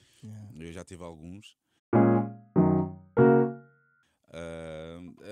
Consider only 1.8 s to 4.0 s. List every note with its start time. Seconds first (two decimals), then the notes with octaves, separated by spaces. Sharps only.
1.93 A#2 G#3 C#4 G#4
2.56 F#2 D#3 F#3
3.17 C#3 A#3 F#4 A#4